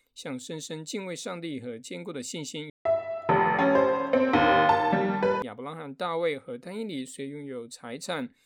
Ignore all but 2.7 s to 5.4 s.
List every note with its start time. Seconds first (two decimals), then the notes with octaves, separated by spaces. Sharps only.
2.85 E5
3.29 F1
3.59 C#4
3.75 C5
4.13 C4
4.33 D#2
4.69 A5
4.92 G3
5.23 B4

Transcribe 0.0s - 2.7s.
像深深敬畏上帝和坚固的信心。